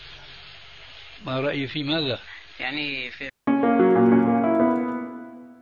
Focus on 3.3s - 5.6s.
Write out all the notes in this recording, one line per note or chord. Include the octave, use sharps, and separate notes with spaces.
C#4
A#3
F#3
A#2
C#4
A#3
E4
B3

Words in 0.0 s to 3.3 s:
ما رأيي في ماذا يعني في